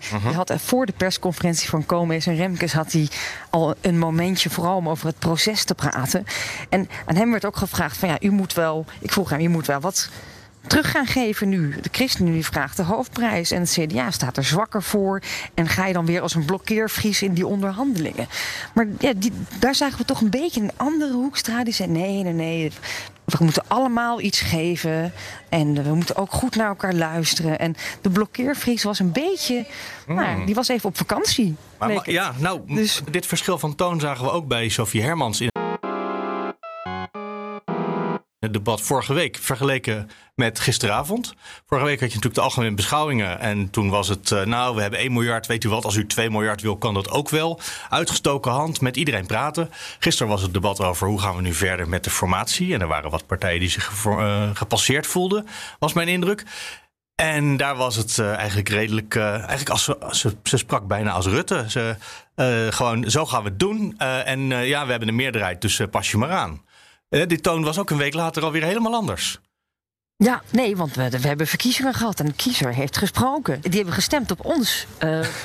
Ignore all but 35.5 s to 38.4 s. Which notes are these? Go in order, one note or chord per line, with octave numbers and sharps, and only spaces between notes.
F3 G#3 A#3 G#4 A#4
G3 C4 D4 E4 F4 G#4
E5
F#2 F#5 G#5 C6
G#3 D5
E3 F3 G3 G#3 A#3 B3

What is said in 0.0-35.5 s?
Die had er voor de persconferentie van Koolmees en Remkes had hij al een momentje vooral om over het proces te praten. En aan hem werd ook gevraagd van ja, u moet wel, ik vroeg hem, u moet wel wat terug gaan geven nu. De ChristenUnie vraagt de hoofdprijs en het CDA staat er zwakker voor. En ga je dan weer als een blokkeervries in die onderhandelingen. Maar ja, die, daar zagen we toch een beetje een andere hoekstra. Die zei nee, nee, nee. We moeten allemaal iets geven. En we moeten ook goed naar elkaar luisteren. En de blokkeervries was een beetje... Nou, die was even op vakantie. Hmm. Maar, ja, nou, Dus- dit verschil van toon zagen we ook bij Sofie Hermans in